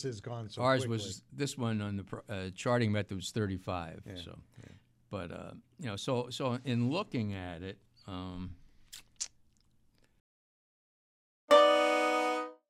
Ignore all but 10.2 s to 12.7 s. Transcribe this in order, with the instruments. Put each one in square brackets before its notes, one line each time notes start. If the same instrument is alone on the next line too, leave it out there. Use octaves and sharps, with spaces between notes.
[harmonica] B3 D#4 [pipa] D5